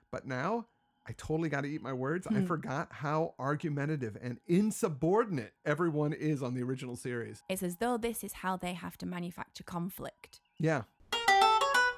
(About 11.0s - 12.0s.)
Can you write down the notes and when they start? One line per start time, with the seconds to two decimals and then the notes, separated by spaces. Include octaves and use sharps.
11.13 A#4
11.28 G4
11.41 A4
11.61 C#5
11.74 B4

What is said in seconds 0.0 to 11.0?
But now I totally got to eat my words. I hmm. forgot how argumentative and insubordinate everyone is on the original series. It's as though this is how they have to manufacture conflict, Yeah,